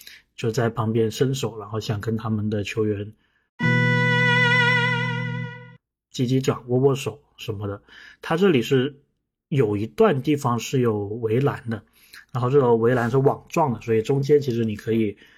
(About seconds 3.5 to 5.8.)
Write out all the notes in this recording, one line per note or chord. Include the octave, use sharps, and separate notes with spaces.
B2 E3 A#3 B4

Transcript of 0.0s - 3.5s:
就在旁边伸手，然后想跟他们的球员